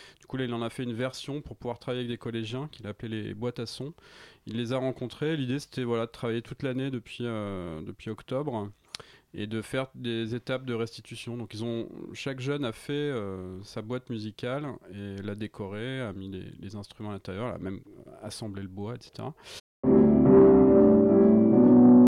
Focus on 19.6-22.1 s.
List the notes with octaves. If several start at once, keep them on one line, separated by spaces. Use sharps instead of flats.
D2 C3 G3 C4 E4
C2 C3 G3 D4
A2 G3 D4
A2 G3 C4 E4
B2 F#3 B3 D4